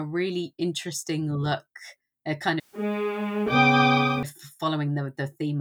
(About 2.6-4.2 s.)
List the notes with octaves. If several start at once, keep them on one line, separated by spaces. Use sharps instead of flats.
G#3
C#3 B3 G5 D6 D#6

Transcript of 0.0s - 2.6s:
really interesting look. Uh, kind